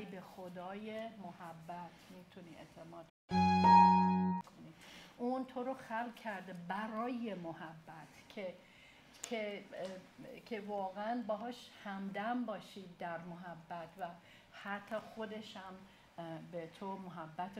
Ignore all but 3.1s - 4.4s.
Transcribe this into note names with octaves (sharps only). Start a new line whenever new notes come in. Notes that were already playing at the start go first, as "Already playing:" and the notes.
F#2 F#3 G#5
A#5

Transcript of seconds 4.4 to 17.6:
کنی. اون تو رو خلق کرده برای محبت که که که واقعا باهاش همدم باشید در محبت و حتی خودش هم به تو محبت